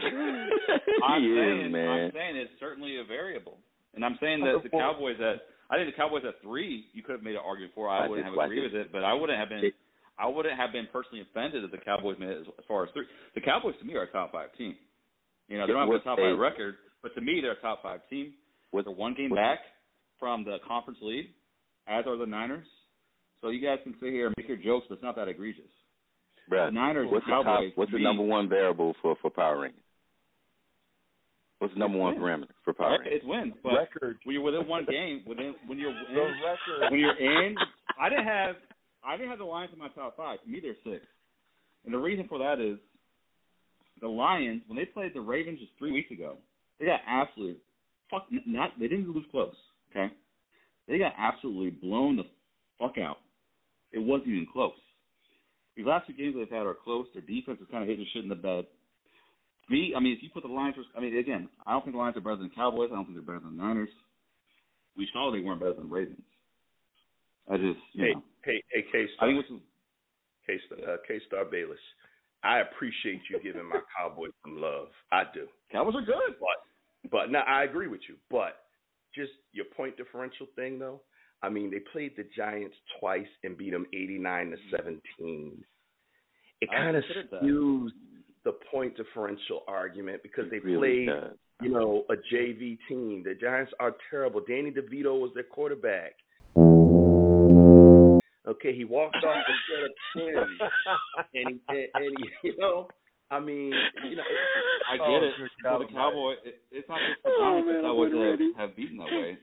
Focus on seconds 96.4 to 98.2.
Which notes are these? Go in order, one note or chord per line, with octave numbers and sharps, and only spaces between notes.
E2
F2
F2